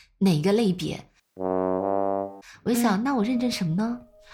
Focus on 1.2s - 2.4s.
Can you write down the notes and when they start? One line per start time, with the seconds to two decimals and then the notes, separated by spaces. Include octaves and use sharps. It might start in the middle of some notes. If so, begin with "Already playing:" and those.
1.39 F#2
1.81 G2